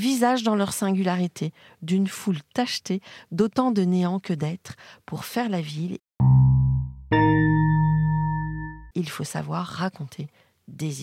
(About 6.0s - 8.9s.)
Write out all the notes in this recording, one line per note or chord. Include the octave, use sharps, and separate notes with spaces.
C2
A1 D#3 A#5 A6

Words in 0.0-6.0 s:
visages dans leur singularité, d'une foule tachetée d'autant de néant que d'être, pour faire la ville,